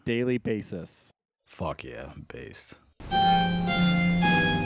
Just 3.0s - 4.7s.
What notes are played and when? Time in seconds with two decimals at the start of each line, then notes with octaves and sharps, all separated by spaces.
3.11 G2 F3 G#3 G5
3.67 F2 D3 F3 F5
4.22 G2 D#3 B3 F4 G#5